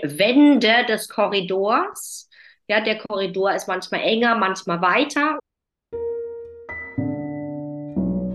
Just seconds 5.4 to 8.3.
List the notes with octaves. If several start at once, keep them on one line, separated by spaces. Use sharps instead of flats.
A#4
B6
D3
B1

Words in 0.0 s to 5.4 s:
Wände des Korridors. Ja, der Korridor ist manchmal enger, manchmal weiter.